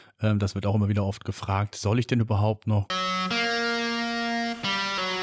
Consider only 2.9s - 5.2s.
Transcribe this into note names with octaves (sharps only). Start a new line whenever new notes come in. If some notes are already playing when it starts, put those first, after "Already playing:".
Already playing: F#3
A#3
G3
F#3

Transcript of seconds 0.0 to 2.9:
Ähm, das wird auch immer wieder oft gefragt, soll ich denn überhaupt noch?